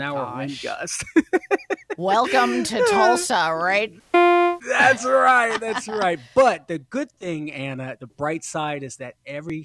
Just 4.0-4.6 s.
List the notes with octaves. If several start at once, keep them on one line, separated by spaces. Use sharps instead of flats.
F4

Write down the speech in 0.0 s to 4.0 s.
an hour wind gosh. gust. Welcome to Tulsa, right?